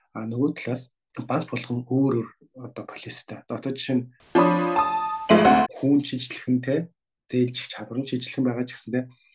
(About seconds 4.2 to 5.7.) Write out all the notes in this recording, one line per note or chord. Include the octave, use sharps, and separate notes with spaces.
F3 D4 C#5 B5 D#6
A5 D#6
G#1 G#3 F4 E5 D#7 F#7
D2 C4 F#5